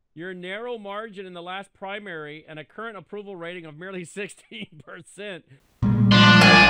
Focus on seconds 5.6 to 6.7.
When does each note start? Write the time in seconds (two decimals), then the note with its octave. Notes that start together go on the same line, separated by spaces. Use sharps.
5.83 A#2 G3 G#3
6.12 F3 D4 C6
6.41 A1 G#5